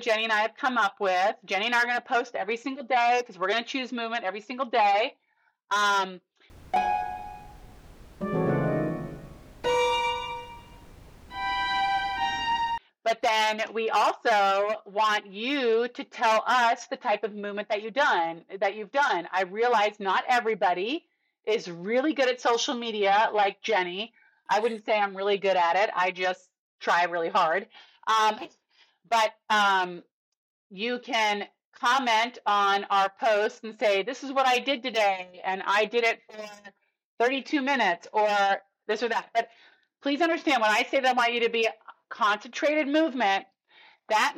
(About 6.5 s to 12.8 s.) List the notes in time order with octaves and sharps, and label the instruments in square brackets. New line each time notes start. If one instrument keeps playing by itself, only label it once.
[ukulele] F#5 G#5
[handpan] F#3 G#3 D5
E3 C4 F#4 A4 C#5
C#3 A3 C4 F4 D5 F#5
D#3 D#5
[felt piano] B4 [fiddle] A#5 D6
[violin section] G5 [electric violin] B5
[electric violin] A#5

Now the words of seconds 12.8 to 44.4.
but then we also want you to tell us the type of movement that you've done that you've done. I realize not everybody is really good at social media like Jenny. I wouldn't say I'm really good at it. I just try really hard. Um, but um, you can comment on our post and say, This is what I did today, and I did it for 32 minutes, or this or that. But please understand when I say that I want you to be concentrated movement, that